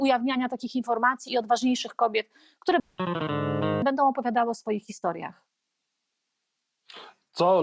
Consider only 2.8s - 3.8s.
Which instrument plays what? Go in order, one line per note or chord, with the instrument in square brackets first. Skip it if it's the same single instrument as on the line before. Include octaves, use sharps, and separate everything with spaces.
[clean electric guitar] F#3
F3
E3
D#3
[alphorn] G#2 [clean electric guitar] D3
[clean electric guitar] D#3